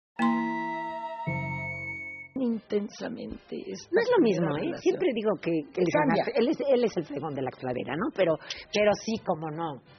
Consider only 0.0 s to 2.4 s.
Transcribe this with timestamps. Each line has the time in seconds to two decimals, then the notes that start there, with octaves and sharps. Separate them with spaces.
0.19 E3 A#3 E5 A#5 C6 B6
1.27 F#1 C#7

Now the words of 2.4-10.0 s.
intensamente. No es lo mismo, ¿eh? relación. Siempre digo que, que él, es él es, él el fregón de la clavera, ¿no? Pero, pero sí, como no,